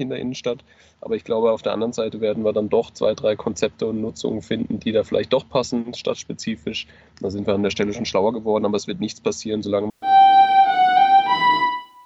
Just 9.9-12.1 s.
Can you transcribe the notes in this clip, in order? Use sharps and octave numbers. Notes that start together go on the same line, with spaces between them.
G5
F#5
G5
B5